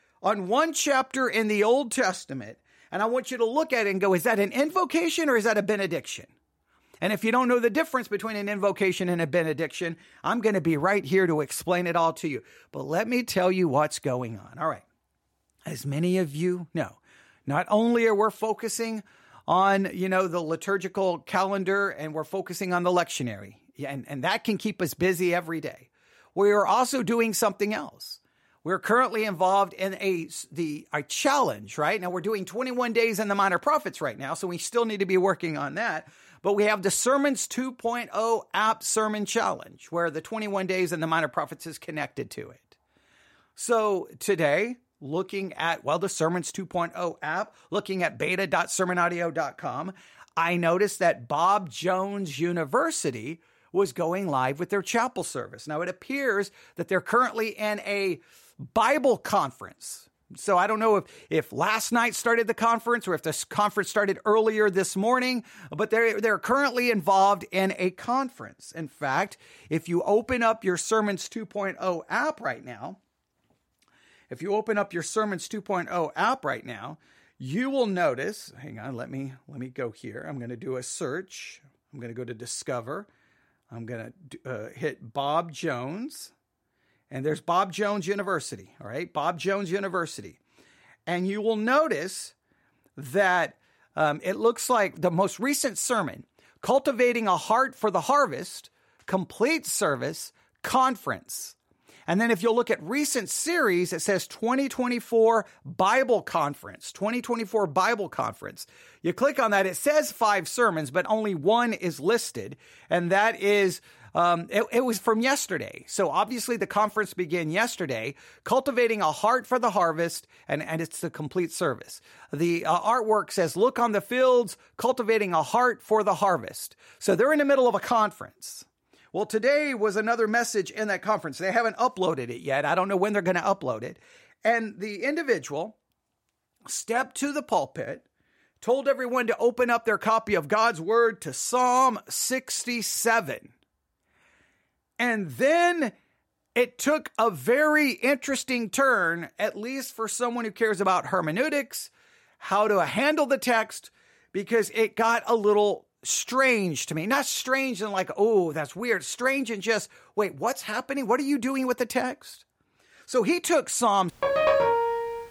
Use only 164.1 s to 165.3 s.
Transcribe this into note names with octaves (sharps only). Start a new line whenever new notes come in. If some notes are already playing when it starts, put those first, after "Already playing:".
C#5
D#5
C#5
A#4